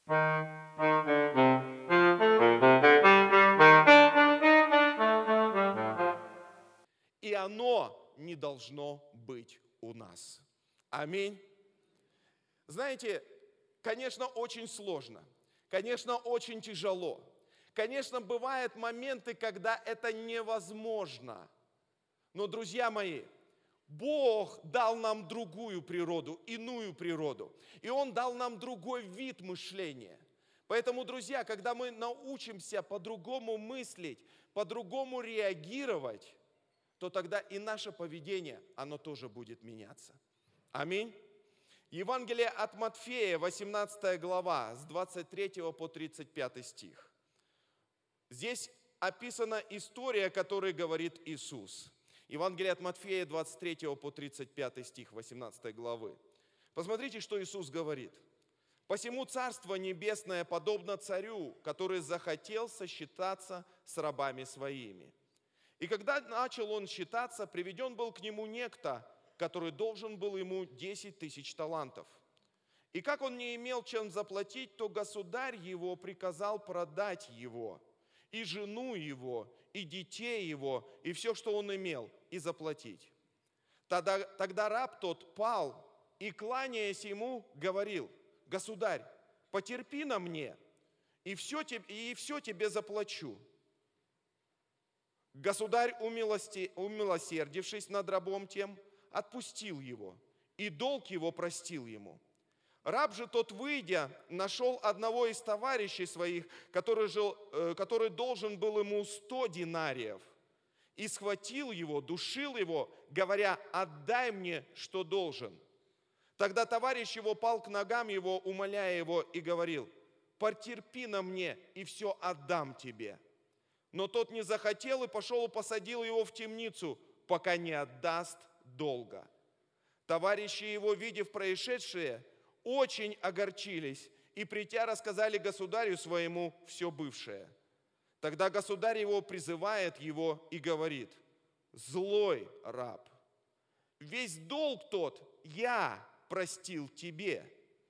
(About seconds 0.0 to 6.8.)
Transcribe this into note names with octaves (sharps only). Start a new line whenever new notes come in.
D#3
D#3
D3
C3
F3
A3
A#2
C3
D3
G3
G3
D#3
D4
D4
D#4
D4
A3
A3
G3
A2
F3